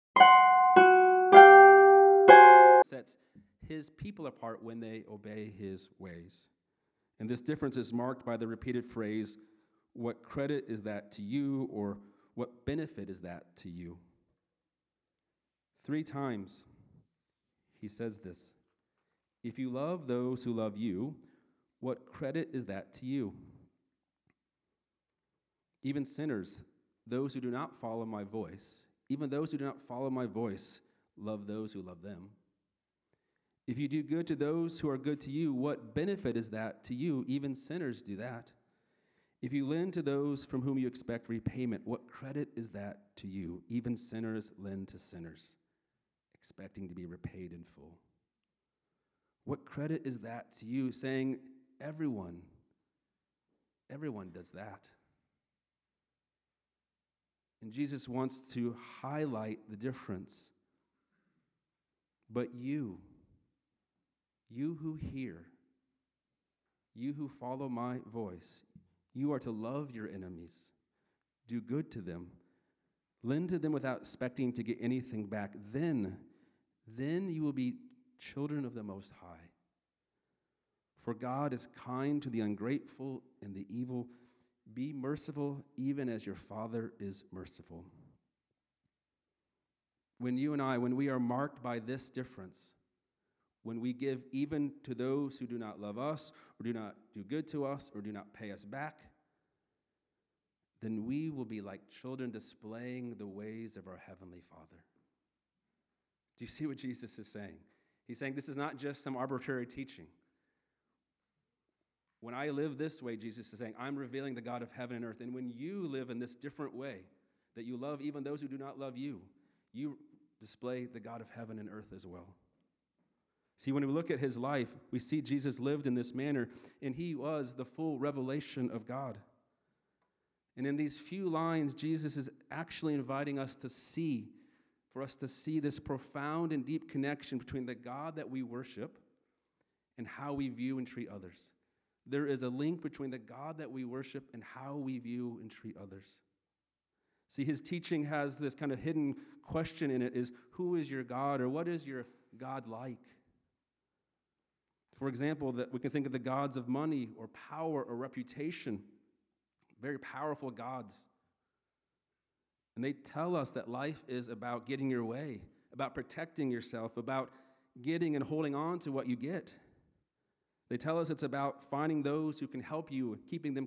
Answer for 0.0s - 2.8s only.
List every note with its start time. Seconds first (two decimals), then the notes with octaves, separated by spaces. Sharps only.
0.16 F#5 C6
0.76 F#4
1.32 G4 F5 G5
2.28 F#4 C5 G#5